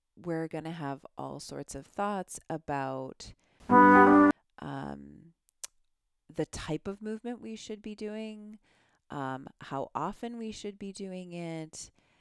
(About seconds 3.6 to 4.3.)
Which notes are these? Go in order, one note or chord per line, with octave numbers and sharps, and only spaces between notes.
G2 B3
G4
D4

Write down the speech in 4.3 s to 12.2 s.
um, the type of movement we should be doing, um, how often we should be doing it,